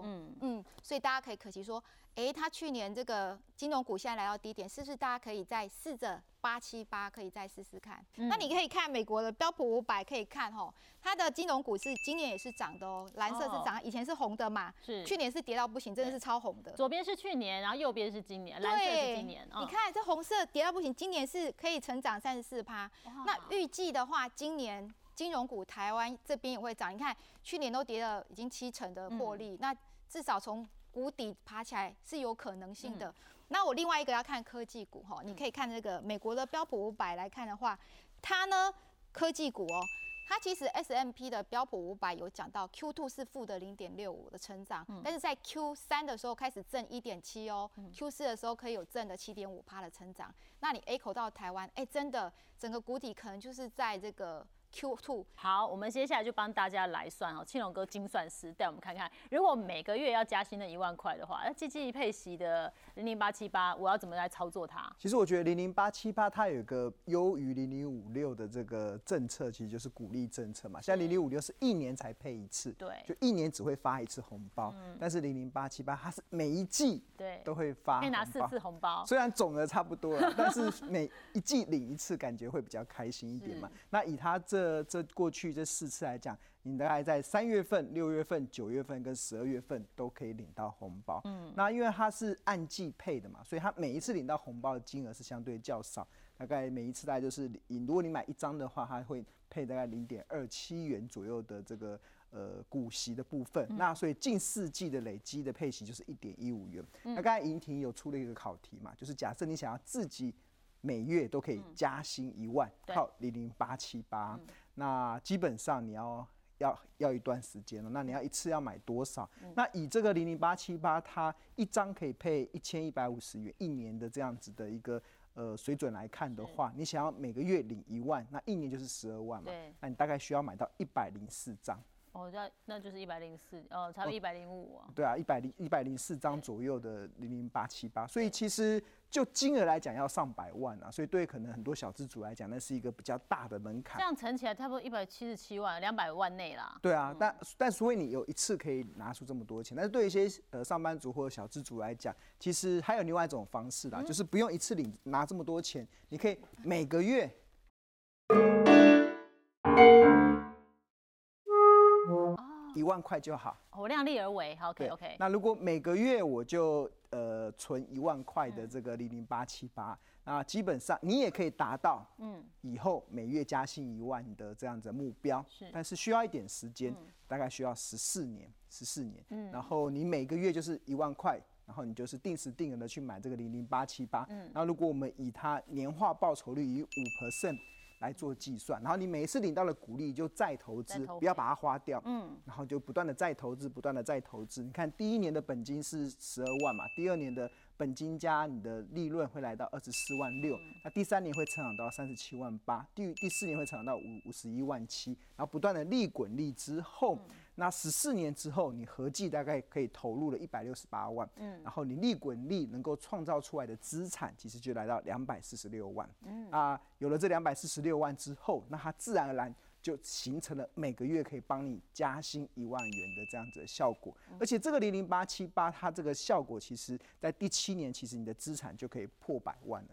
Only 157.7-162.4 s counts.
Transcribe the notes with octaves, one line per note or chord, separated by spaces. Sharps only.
D#2 G#3 A4 C#5
D4 E4 F#4
D#2 C#3
A#3 F#5 C7 C#7
D2
G#4
F3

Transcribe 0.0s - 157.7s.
嗯嗯，所以大家可以可惜说，哎、它去年这个金融股现在来到低点，是不是大家可以再试着八七八可以再试试看？那你可以看美国的标普五百，可以看哦，它的金融股是今年也是涨的哦，蓝色是涨，以前是红的嘛，是去年是跌到不行，真的是超红的。左边是去年，然后右边是今年，蓝色是今年，哦你看这红色跌到不行，今年是可以成长三十四趴。那预计的话，今年金融股台湾这边也会涨。你看去年都跌了已经七成的获嗯利，那至少从谷底爬起来是有可能性的。嗯那我另外一个要看科技股哈，你可以看这个美国的标普五百来看的话，它呢科技股哦。它其实 S M P 的标普五百有讲到 Q two 是负的零点六五的成长，嗯但是在 Q 三的时候开始正一点七哦，Q 四的时候可以有正的七点五趴的成长。那你 A 口到台湾，哎，真的整个谷底可能就是在这个 Q two 好，我们接下来就帮大家来算哦，庆龙哥精算师带我们看看，如果每个月要加薪的一万块的话，那季季配息的零零八七八，我要怎么来操作它？其实我觉得零零八七八它有一个优于零零五六的这个政策，其实就是鼓励政策嘛。像零零五六是一年才配一次，对就一年只会发一次红包。但是零零八七八它是每一季对都会发可以拿四次红包，虽然总额差不多了，但是每一季领一次，感觉会比较开心一点嘛。那以它这这过去这四次来讲，你大概在三月份、六月份、九月份跟十二月份都可以领到红包。嗯，那因为它是按季配的嘛，所以它每一次领到红包的金额是相对较少，大概每一次大概就是你如果你买一张的话，它会配大概零点二七元左右的这个。呃，股息的部分，那所以近四季的累积的配息就是一点一五元。那刚才银婷有出了一个考题嘛，就是假设你想要自己每月都可以加薪一万，对靠零零八七八，那基本上你要要要一段时间了。那你要一次要买多少？那以这个零零八七八，它一张可以配一千一百五十元一年的这样子的一个。呃，水准来看的话，你想要每个月领一万，那一年就是十二万嘛，那你大概需要买到一百零四张。哦，那那就是一百零四，哦，差不多一百零五啊。对啊，一百零一百零四张左右的零零八七八，所以其实就金额来讲要上百万啊，所以对可能很多小资主来讲，那是一个比较大的门槛这。样乘起来差不多一百七十七万，两百万内啦。对啊，但但除非你有一次可以拿出这么多钱，但是对一些呃上班族或者小资族来讲，其实还有另外一种方式啦，就是不用一次领拿这么多钱，你可以每个月